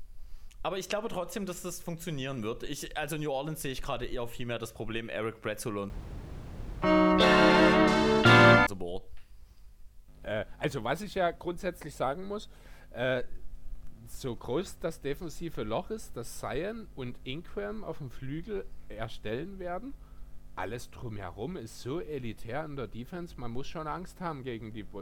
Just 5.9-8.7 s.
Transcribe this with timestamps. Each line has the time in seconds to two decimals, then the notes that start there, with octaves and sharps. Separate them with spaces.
6.84 F#3 D#4
7.20 A3 D#4 F#4 C5 A5 F6
7.87 A4
8.25 A#2 F3 G3 B3 D4 D5 F5 C6